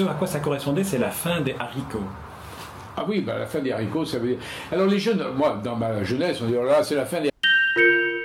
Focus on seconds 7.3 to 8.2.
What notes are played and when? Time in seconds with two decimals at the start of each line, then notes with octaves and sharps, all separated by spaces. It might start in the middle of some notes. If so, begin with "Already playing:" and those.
7.43 G6 A#6 F7 G7
7.76 F4 A#4 G6 C#7 F7